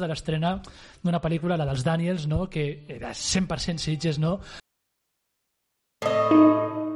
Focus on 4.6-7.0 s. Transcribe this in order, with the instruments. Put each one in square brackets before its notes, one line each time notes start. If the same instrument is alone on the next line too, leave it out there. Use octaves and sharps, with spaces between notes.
[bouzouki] A2 D#5
[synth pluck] D#4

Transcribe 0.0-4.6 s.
de l'estrena d'una pel·lícula, la dels Daniels no? que era 100% Sitges no?